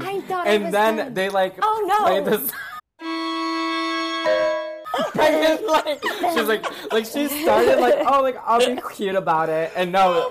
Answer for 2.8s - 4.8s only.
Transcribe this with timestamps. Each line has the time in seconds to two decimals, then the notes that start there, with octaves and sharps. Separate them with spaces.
3.02 E4 C#6
4.25 C5 D#5 B5